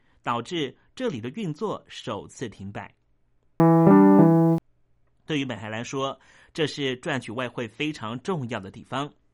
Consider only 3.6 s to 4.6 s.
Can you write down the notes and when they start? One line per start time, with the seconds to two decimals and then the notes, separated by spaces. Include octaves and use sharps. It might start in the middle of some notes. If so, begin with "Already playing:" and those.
Already playing: E3
3.87 G3 D4
4.19 E3